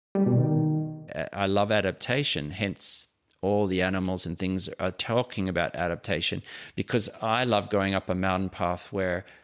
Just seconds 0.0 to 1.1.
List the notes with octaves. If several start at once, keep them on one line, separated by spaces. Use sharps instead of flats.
G3
B2
D#3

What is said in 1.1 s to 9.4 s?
Uh, I love adaptation, hence all the animals and things are talking about adaptation because I love going up a mountain path where